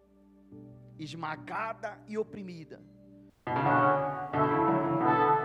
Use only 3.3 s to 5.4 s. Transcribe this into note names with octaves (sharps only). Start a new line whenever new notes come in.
B2
C#3
B2 D3 C#4 G#4 C#5 F#5
B2 D3 A3 E4 A4 E5
C#3 E3
D3 F#3
C#3 E3
B2 D3 B3 E4 A4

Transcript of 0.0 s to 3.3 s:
Esmagada e oprimida.